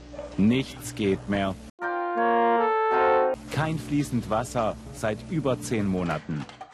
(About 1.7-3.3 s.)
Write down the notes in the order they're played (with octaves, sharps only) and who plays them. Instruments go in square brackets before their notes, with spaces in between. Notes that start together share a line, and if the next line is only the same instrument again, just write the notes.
[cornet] F4 [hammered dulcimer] A#4 D5 G5
[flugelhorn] A#3 [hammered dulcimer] C#5
[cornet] A4
[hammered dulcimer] C3 D#4 F4 [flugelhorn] F#4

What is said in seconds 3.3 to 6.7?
Kein fließend Wasser seit über zehn Monaten.